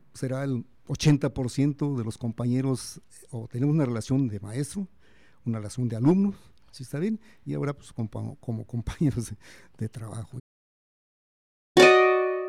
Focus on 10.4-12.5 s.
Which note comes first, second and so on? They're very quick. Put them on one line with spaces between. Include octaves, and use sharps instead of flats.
F#4 D5 D#5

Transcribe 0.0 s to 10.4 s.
será el 80% de los compañeros o tenemos una relación de maestro, una relación de alumnos, si está bien, y ahora pues como, compañeros de, trabajo.